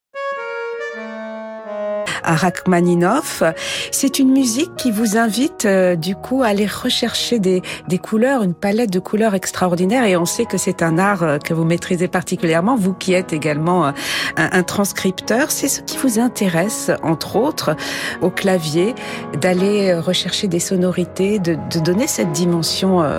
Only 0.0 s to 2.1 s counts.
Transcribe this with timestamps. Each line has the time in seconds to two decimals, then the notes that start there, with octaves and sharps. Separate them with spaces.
0.15 C#5
0.37 A#4
0.80 D5
0.95 A3
1.65 G#3